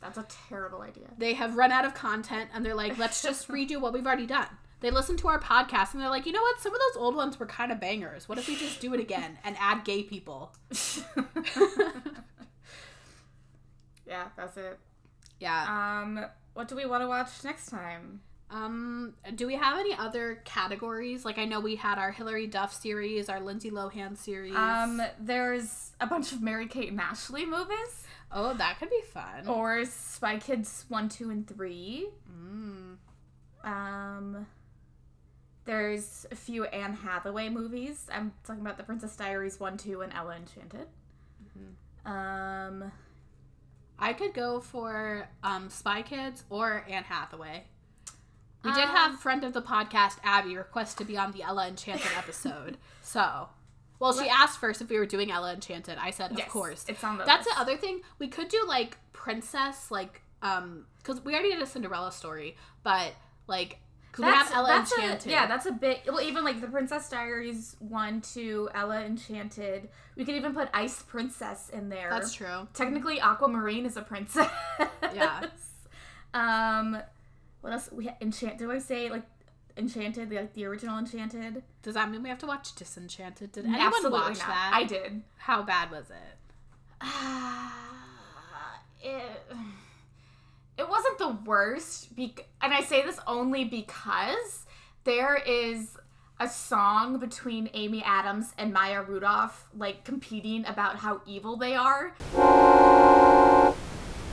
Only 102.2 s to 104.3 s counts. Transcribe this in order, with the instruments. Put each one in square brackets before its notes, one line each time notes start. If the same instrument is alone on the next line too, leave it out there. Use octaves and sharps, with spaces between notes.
[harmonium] C#4 D4 F4 F#4 A#4 C5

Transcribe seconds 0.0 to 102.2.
That's a terrible idea. They have run out of content, and they're like, let's just redo what we've already done. They listen to our podcast, and they're like, you know what? Some of those old ones were kind of bangers. What if we just do it again and add gay people? yeah, that's it. yeah. Um, what do we want to watch next time? Um, do we have any other categories? Like I know we had our Hilary Duff series, our Lindsay Lohan series. Um, there's a bunch of Mary Kate and Ashley movies, oh, that could be fun. or Spy Kids one, two, and three. Mm. Um, there's a few Anne Hathaway movies. I'm talking about The Princess Diaries one, two, and Ella Enchanted. Um, I could go for um, Spy Kids or Anne Hathaway. We did Um, have friend of the podcast Abby request to be on the Ella Enchanted episode. So, well, she asked first if we were doing Ella Enchanted. I said, of yes, course. it's on the. That's list. the other thing. We could do like princess, like um, because we already did a Cinderella story, but like because we have Ella that's Enchanted. A, yeah, that's a bit. Well, even like the Princess Diaries one, two, Ella Enchanted. We could even put Ice Princess in there. that's true. Technically, Aquamarine is a princess. Yeah. um, what else? We ha- Enchant. Do I say like Enchanted, the, like the original Enchanted? Does that mean we have to watch Disenchanted? Did anyone Absolutely watch not. that? I did. How bad was it? it it wasn't the worst bec- and i say this only because there is a song between amy adams and maya rudolph like competing about how evil they are